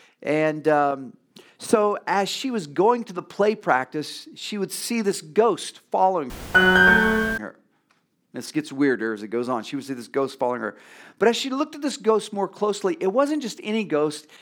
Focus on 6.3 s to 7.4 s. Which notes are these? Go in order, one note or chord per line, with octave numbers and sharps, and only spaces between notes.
F#3 F#6
G6
A3